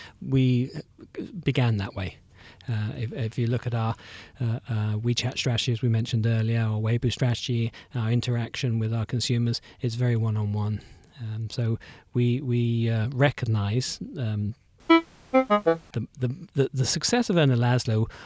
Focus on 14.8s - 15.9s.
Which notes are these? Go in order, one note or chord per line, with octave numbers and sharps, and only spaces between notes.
E4
C4
G#3
E3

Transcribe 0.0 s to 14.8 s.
we began that way. Uh, if, if, you look at our uh, uh, WeChat strategy, as we mentioned earlier, our Weibo strategy, our interaction with our consumers, it's very one on one. So we we uh, recognize um,